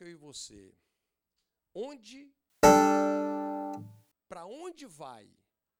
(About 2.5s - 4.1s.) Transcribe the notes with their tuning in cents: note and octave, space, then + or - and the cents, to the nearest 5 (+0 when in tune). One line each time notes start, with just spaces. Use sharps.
G3 +0 D4 +0 A4 +0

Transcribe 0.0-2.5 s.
eu e você, onde,